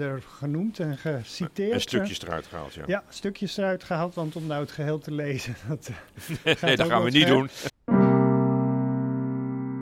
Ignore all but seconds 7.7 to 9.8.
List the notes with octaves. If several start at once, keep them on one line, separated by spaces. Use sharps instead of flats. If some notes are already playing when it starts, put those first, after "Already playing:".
C3 G3 A#3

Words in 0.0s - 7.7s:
er genoemd en geciteerd. En stukjes eruit gehaald, ja. Ja, stukjes eruit gehaald, want om nou het geheel te lezen, dat Nee, dat gaan we niet doen.